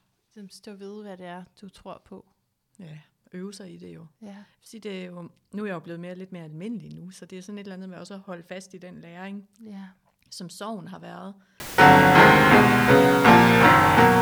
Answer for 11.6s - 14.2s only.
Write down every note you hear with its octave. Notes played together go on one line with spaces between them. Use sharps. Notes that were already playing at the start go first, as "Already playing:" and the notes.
G1 F2 D3 F#3
D2 C3 D#3 G#3 C4
C2 B2 G#3
C#3 F#3 B3
C2 A#2 F3 A#3
F#1 F#2 D#3
B2 F#3 A#3